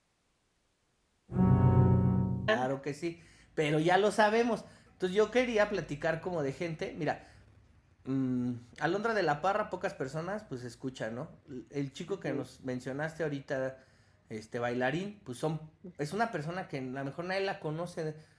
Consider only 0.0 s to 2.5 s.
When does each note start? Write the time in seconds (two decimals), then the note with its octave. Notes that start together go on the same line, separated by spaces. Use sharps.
1.32 F#1 B1 C3 F#3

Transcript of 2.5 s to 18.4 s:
claro que sí. Pero ya lo sabemos. Entonces yo quería platicar como de gente, mira, mm, Alondra de la Parra, pocas personas, pues escuchan, ¿no? El chico que nos mencionaste ahorita, este bailarín, pues son, es una persona que a lo mejor nadie la conoce,